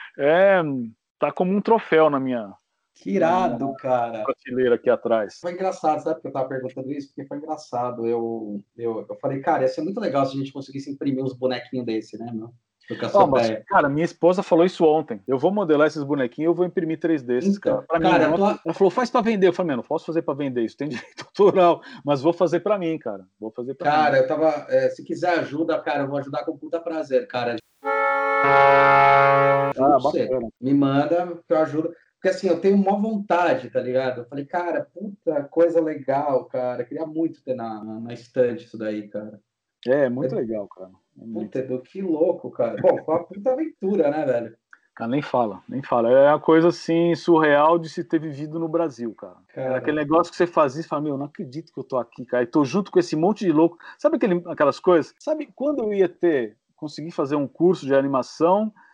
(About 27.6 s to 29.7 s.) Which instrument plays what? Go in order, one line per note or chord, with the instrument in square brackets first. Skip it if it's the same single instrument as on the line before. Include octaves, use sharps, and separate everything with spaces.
[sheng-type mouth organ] C#4 A4
[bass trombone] C#3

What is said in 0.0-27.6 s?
é, é tá como um troféu na minha. Que irado, cara. Prateleira aqui atrás. Foi engraçado, sabe? Porque eu tava perguntando isso, porque foi engraçado. Eu, eu, eu falei, cara, ia ser muito legal se a gente conseguisse imprimir uns bonequinhos desse, né, meu? Oh, mas, cara, minha esposa falou isso ontem. Eu vou modelar esses bonequinhos, eu vou imprimir três desses, então, cara. cara mim, ela, ela, falou, faz para vender. Eu falei, não posso fazer para vender, isso tem direito autoral, mas vou fazer para mim, cara. Vou fazer para Cara, mim. eu tava. É, se quiser ajuda, cara, eu vou ajudar com puta prazer, cara.